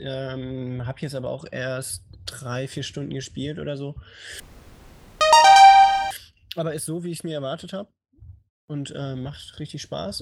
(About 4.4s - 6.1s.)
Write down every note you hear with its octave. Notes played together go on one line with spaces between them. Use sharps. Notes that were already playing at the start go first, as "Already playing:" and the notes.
D#5
A#5
G5
G5